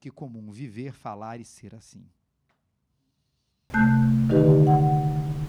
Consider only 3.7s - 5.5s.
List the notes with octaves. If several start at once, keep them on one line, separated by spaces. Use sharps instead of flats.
C3 A3 A5 F#6 G6
D3 D#3 D#4 G4 B4
F#5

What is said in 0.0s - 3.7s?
que comum viver, falar e ser assim.